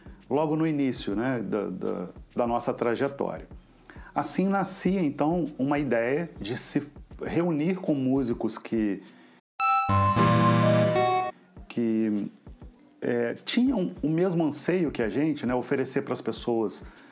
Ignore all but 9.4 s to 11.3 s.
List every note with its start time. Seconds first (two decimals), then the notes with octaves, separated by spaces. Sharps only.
9.60 G5 E6
9.89 G2 C6
10.16 A#2 E3 G3 C6
10.61 D#5
10.95 F#4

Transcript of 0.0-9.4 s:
logo no início né, da, da, da nossa trajetória. Assim nascia então uma ideia de se reunir com músicos que,